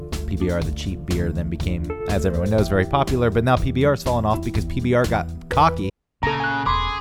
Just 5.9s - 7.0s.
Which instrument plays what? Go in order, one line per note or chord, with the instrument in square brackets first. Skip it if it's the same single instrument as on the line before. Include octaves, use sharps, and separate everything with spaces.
[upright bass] A#2 [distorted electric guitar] C#3 [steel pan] A4 A#5
[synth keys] G#5 F#6
[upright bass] E1 [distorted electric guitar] G#4 [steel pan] B5 [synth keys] C6 D6